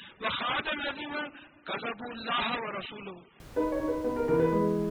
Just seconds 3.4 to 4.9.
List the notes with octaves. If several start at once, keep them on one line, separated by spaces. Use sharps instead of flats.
D#4 B4
C#5
D#4
B4
B3 B4
A#4
E3 A#4
B4
G#3